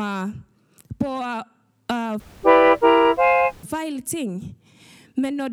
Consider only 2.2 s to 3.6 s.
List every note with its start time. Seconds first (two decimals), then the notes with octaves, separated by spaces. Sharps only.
2.43 E4 G4 B4 D5
2.80 E4 G4 A#4
3.16 C5 F5 G#5